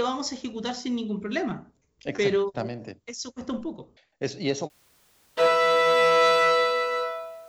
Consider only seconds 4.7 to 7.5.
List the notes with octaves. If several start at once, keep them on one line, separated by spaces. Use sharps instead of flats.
B4 E5